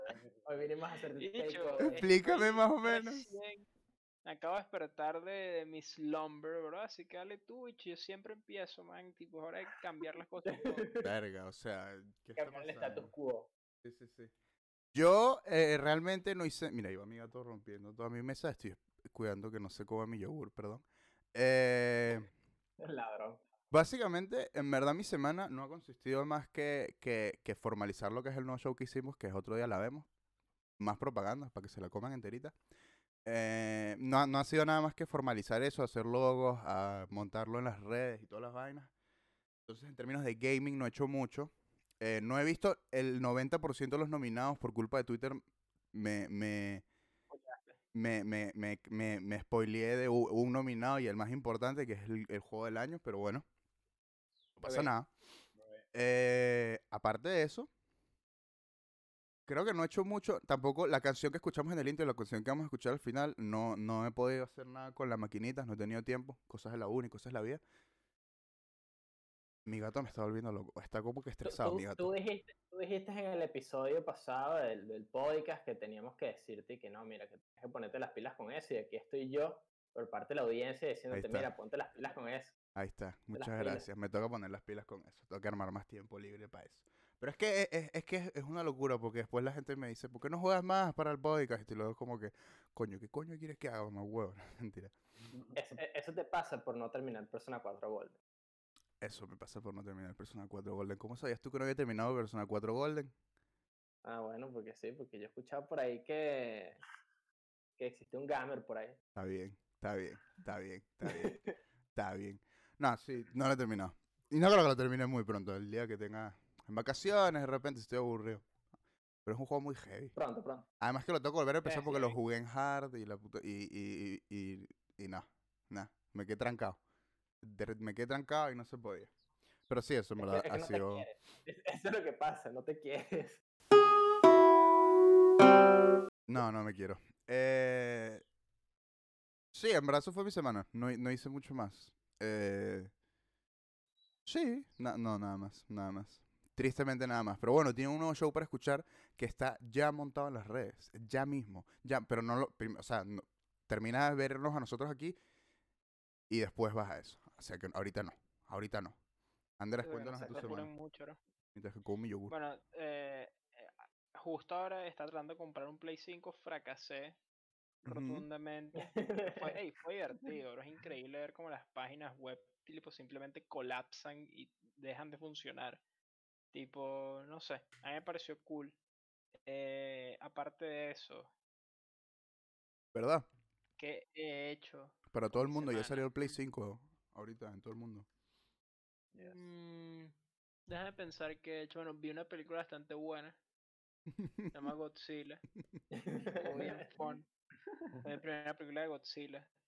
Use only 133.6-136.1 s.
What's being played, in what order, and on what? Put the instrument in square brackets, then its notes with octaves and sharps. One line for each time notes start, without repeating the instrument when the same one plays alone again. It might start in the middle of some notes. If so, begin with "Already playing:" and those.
[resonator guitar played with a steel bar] G#4
[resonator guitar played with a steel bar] E4 [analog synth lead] F#4
[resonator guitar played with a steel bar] G3 C4